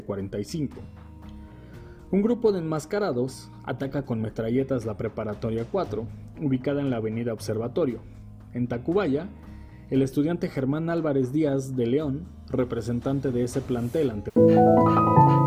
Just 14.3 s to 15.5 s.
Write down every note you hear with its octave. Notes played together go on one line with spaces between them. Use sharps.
A2 E3 B4
F#5
E5
A2 E3 B5
D#6
D#6
B5
C#3 E3 A5
B5